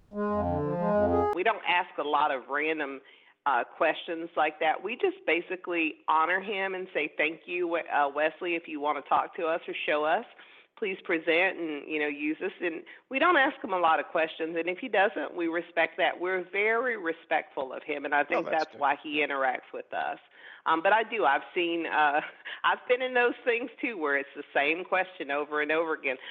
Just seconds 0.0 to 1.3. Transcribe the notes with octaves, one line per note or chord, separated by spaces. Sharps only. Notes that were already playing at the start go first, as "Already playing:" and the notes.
G#3
F2
D3
F3
G#3
F2
G#4